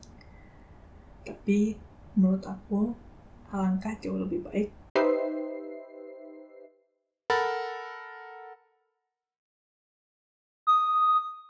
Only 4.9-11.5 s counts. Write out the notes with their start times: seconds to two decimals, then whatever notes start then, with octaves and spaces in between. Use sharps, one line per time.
4.95 D#4 G4 B4 C5 E5 C7
7.30 A4 A#4 F#5 B5 A6
10.67 D#6